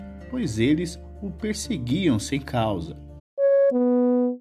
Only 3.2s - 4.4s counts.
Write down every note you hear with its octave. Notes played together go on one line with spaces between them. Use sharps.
C#5
B3